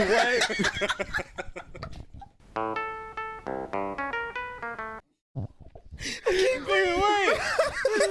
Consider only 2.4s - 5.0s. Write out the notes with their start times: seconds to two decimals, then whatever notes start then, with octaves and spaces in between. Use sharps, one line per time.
2.56 A2
2.76 A4
3.17 A4
3.47 C2
3.73 G2
3.98 C#4
4.13 A#4
4.36 B4
4.63 A#3
4.79 A3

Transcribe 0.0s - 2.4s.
What?